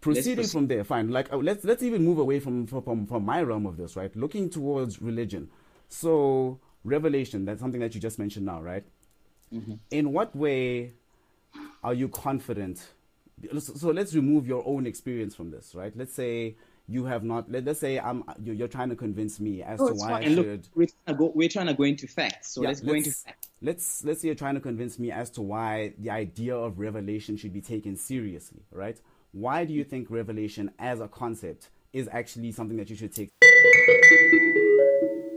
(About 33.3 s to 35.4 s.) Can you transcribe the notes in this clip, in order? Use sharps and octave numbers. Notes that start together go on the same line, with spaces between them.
B4 B6
B4
C#7
B4
B6
E4
E4
G#4
C#5
E4